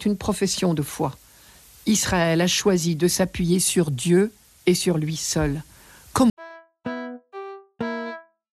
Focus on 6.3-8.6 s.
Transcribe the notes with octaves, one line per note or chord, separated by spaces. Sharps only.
E4
B3 E4
G4
A#3 E4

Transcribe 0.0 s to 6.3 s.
une profession de foi. Israël a choisi de s'appuyer sur Dieu et sur lui seul, comme